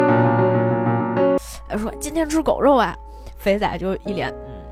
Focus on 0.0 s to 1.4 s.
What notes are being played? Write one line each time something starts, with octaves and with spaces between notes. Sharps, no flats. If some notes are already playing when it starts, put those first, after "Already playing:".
Already playing: B2 F#3 D4
A#2
A#2
F#3
A#2
A#2
A#2
A#2
F#3 C#4